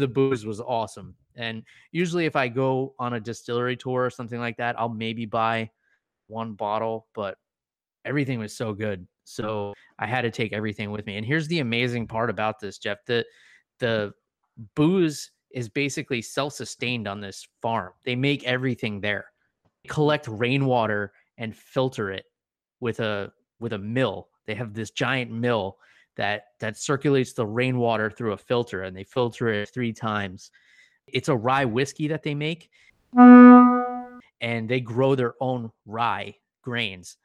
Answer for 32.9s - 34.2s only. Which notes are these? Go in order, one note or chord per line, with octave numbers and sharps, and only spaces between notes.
B3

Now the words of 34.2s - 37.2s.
and they grow their own rye grains.